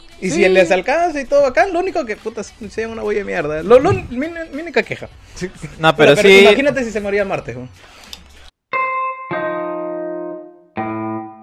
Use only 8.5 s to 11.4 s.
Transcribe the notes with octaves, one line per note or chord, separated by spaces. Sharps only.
C5
F3 D#4
A2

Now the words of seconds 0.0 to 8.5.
Y Sí. si les alcanza y todo acá, lo único que, puta, sea una huella de mierda. Lo, lo- mi, mi única queja. No, pero sí. Imagínate si se moría el martes, ¿no?